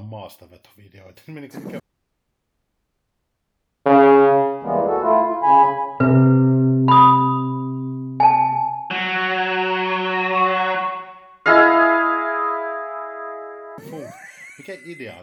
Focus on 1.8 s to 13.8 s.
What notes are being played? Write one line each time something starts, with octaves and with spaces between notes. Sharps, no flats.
C#3
E2 E3 G3 G#3 A#3 B3
F#4 A4
A3 E4 F4
F4
C#3 G#5 B5
C3 B4
B5 D#6
G#5 A5
F#3
C#6
E4 G#4 D#5 F5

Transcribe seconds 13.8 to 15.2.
fun... mikä idea